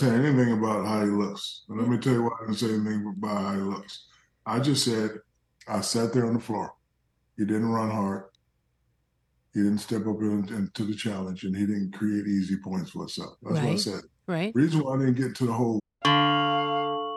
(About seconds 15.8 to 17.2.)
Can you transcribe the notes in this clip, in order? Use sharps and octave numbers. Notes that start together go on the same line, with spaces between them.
D3 F5 C#6 F#7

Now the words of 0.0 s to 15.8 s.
say anything about how he looks. And let me tell you why I didn't say anything about how he looks. I just said I sat there on the floor. He didn't run hard. He didn't step up into the challenge, and he didn't create easy points for himself. That's what I said. right. Reason why I didn't get to the whole